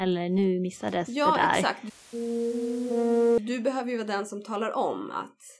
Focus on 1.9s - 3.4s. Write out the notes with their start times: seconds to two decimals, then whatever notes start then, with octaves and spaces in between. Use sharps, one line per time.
2.13 A#3
2.51 B3
2.89 A#3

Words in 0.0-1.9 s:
Eller nu missades Ja, det där. exakt.